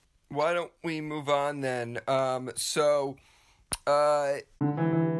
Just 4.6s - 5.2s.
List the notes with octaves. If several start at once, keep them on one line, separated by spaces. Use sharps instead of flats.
D3
E3
E3